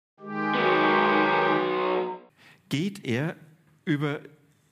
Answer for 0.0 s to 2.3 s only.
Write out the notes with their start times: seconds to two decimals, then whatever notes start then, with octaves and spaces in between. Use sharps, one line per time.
0.20 D#3 G#3 G4
0.55 F#3 B3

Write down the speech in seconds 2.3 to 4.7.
geht er über